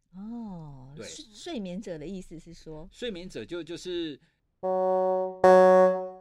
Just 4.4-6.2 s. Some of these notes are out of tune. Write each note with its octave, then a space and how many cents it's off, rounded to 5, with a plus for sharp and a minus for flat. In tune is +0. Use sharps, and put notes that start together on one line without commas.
F#3 +10
F#3 +0